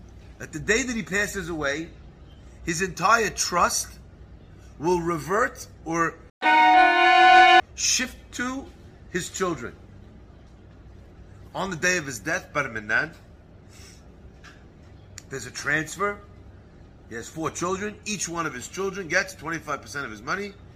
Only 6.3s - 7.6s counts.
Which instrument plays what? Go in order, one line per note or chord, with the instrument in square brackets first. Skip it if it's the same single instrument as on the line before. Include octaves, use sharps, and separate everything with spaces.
[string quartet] D#4 [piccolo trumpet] F#5
[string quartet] F4 [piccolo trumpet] F#5